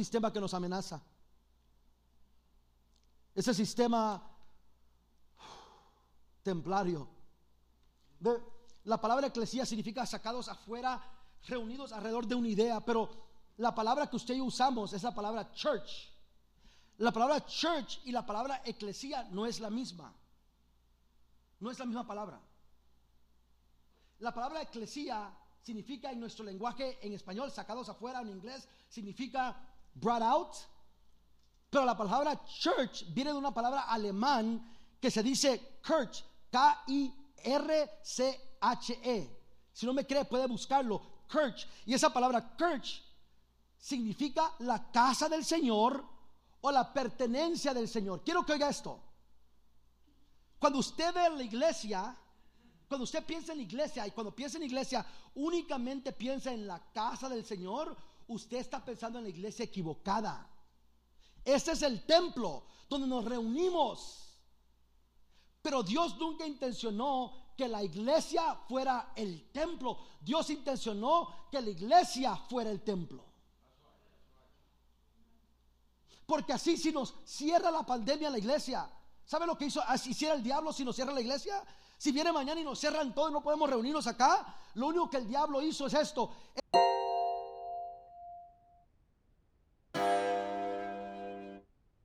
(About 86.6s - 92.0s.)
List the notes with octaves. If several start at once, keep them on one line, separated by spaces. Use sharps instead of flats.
G4 A#4 C5 F5
G2 E4